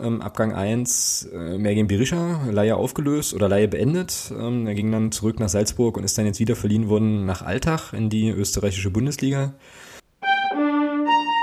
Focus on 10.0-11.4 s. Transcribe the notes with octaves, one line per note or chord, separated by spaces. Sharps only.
G5
D4
A#5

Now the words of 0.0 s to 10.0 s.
Ähm, Abgang 1, äh, Mergin Berisha, Leihe aufgelöst oder Leihe beendet. Ähm, er ging dann zurück nach Salzburg und ist dann jetzt wieder verliehen worden nach Altach in die österreichische Bundesliga.